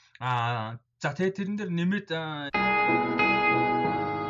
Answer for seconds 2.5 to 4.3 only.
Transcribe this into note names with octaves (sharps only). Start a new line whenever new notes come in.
C2 G#4
B2 B3 E4
C2 G#4
B2 B3 E4
G#1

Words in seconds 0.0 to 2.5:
А за тэгээд тэрэн дээр нэмээд